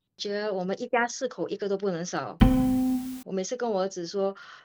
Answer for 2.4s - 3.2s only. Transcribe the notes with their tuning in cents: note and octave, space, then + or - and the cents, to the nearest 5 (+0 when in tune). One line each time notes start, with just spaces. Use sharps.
C4 -30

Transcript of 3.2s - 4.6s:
我每次跟我儿子说。